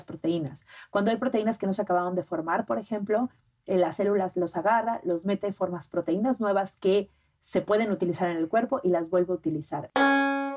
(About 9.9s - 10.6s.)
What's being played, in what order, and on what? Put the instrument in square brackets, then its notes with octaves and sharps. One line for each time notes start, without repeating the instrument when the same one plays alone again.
[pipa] C#4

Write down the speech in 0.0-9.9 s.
proteínas. Cuando hay proteínas que no se acababan de formar, por ejemplo, eh, las células los agarra, los mete, formas proteínas nuevas que se pueden utilizar en el cuerpo y las vuelve a utilizar.